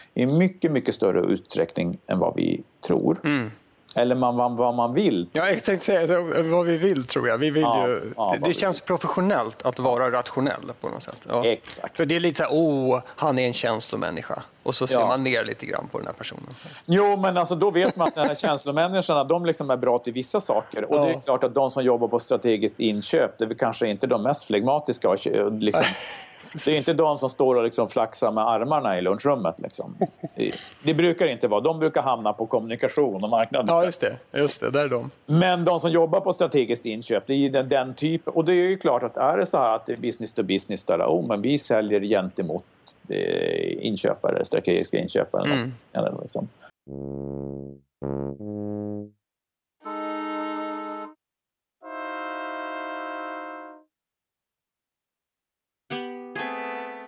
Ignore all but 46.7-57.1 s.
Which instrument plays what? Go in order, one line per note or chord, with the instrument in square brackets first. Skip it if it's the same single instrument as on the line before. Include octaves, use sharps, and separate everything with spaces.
[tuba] C#2
C#2
G#2
[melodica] G#3 A4 [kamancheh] D#4
[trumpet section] D#4 E4 F#4 C5 E5 F5
[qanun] B3 G4 F#5
[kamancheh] A3 B3 [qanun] C4 G#4